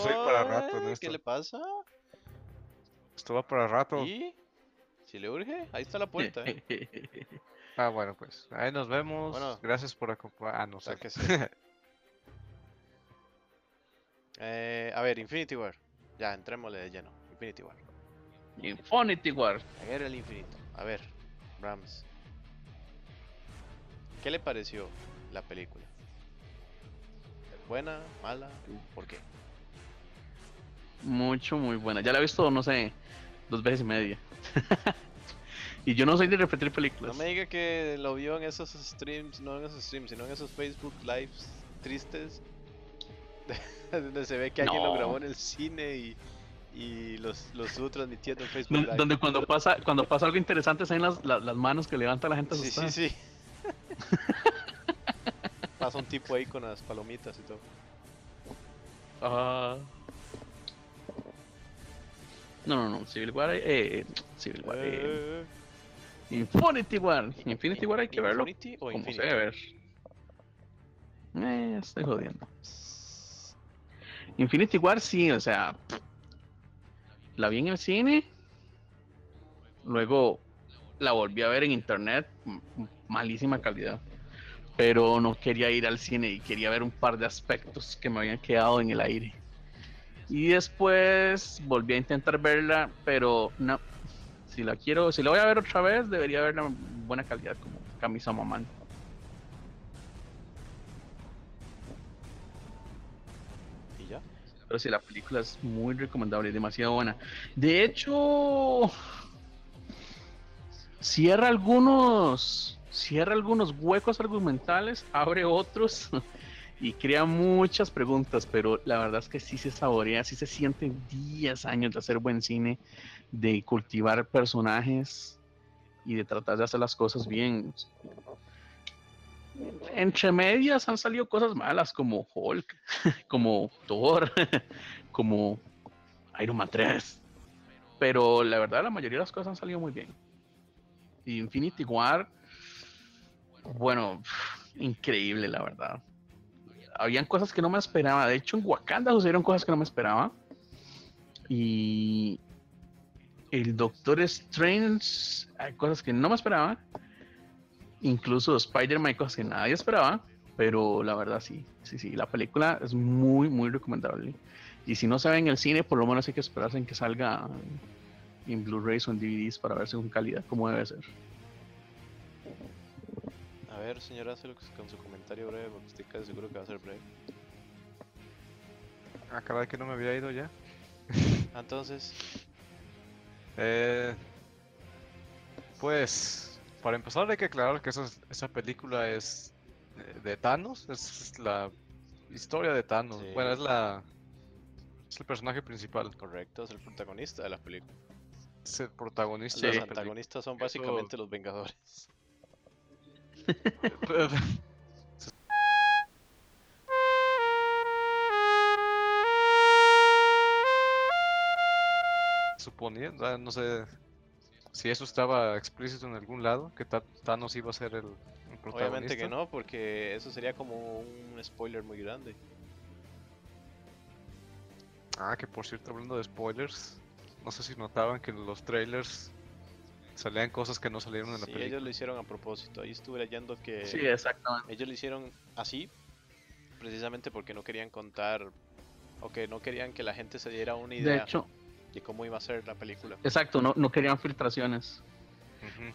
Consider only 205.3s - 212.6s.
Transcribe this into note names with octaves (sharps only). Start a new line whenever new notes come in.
G#5
C5
A#4
A#4
G#4
G#4
A#4
C5
F5
F5
F5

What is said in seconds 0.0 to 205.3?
soy para rato en Eh, esto. ¿Qué le pasa? Esto va para rato. ¿Y? Si le urge, ahí está la puerta. ¿eh? Ah, bueno, pues ahí nos vemos. Bueno. Gracias por acompañar. Ah, no sé. Sáquese. Eh, a ver, Infinity War. Ya, entrémosle de lleno. Infinity War. Infinity War. La guerra del infinito. A ver, Rams. ¿Qué le pareció la película? ¿Buena? ¿Mala? ¿Por qué? Mucho, muy buena. Ya la he visto, no sé, dos veces y media. y yo no soy de repetir No películas. me diga que lo vio en esos streams, no en esos streams, sino en esos Facebook Lives tristes. donde se ve que alguien lo No. grabó en el cine y, y los, los estuvo transmitiendo en Facebook Live. Donde cuando pasa, cuando pasa algo interesante se ven las, las, las manos que levanta la gente Sí, asustada. sí, sí. Pasa un tipo ahí con las palomitas y todo. Ah. No, no, no. Civil War, eh, Civil War, eh, Eh, Infinity War. Infinity War hay que verlo ¿Infinity o como se debe ver. Eh, estoy jodiendo. Infinity War sí, o sea, la vi en el cine, luego la volví a ver en internet, malísima calidad, pero no quería ir al cine y quería ver un par de aspectos que me habían quedado en el aire. Y después volví a intentar verla, pero no, si la quiero, si la voy a ver otra vez, debería verla en buena calidad como camisa mamán. Y ya. Pero sí, la película es muy recomendable y demasiado buena. De hecho, cierra algunos, cierra algunos huecos argumentales, abre otros y crea muchas preguntas, pero la verdad es que sí se saborea, sí se sienten 10 años de hacer buen cine, de cultivar personajes y de tratar de hacer las cosas bien. Entre medias han salido cosas malas como Hulk, como Thor, como Iron Man 3. Pero la verdad, la mayoría de las cosas han salido muy bien. Infinity War, bueno, increíble, la verdad. Habían cosas que no me esperaba. De hecho, en Wakanda sucedieron cosas que no me esperaba. Y el Doctor Strange, hay cosas que no me esperaba. Incluso Spider-Man, hay cosas que nadie esperaba. Pero la verdad, sí, sí, sí. La película es muy, muy recomendable. Y si no se ve en el cine, por lo menos hay que esperarse en que salga en Blu-rays o en DVDs para verse con calidad como debe ser. A ver, señor Azelux, con su comentario breve, porque estoy casi seguro que va a ser breve. Ah, caray, que no me había ido ya. Ah, Entonces, Eh, pues, para empezar hay que aclarar que esa, esa película es de, de Thanos, es la historia de Thanos. Sí. Bueno, es la. Es el personaje principal. Correcto, es el protagonista de la película. Es el protagonista Los antagonistas son Eso- básicamente los Vengadores. Se